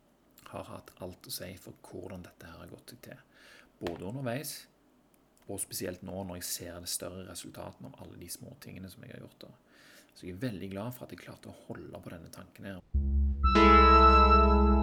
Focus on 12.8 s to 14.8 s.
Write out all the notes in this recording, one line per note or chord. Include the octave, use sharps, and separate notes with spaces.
C#2
C2 E6
G#3 E4 A4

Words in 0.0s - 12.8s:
har hatt alt å si for hvordan dette her har gått seg til. Både underveis og spesielt nå når jeg ser det større resultatene av alle de små tingene som jeg har gjort. da. Så jeg er veldig glad for at jeg klarte å holde på denne tanken her,